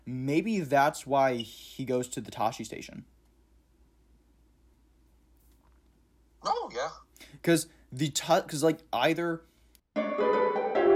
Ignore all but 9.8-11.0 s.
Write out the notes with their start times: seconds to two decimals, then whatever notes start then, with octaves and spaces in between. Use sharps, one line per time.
9.96 D4 C#5 D5
10.18 G#4 B4 D5
10.33 A4 B4
10.56 G5
10.75 F4 G4 C#5 E5